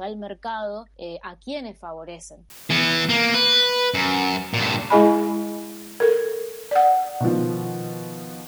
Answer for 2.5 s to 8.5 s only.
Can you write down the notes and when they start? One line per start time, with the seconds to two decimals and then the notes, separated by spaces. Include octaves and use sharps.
2.70 E3 B3
3.09 A#3
3.34 B4
3.94 F#2
4.54 G2 A#2
4.90 G#3 E4 G#4 D#5 G#5 B5
6.00 A4 A#4
6.71 D5 F#5
7.20 B2 D#3 F3